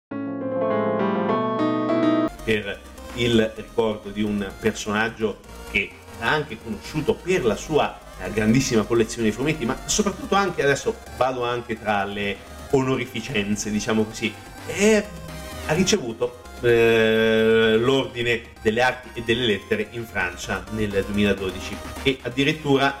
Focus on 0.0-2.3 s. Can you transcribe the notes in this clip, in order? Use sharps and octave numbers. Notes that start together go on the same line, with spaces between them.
A2 C#4
F3
A2 C4
C4
F3
A3
A2 G#3
F3
A2 G3
F3
B2 A3
B2 D#4
B2 E4
D#4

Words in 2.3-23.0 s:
per il ricordo di un personaggio che ha anche conosciuto per la sua grandissima collezione di fumetti, ma soprattutto anche adesso vado anche tra le onorificenze, diciamo così, e ha ricevuto eh, l'ordine delle arti e delle lettere in Francia nel 2012 e addirittura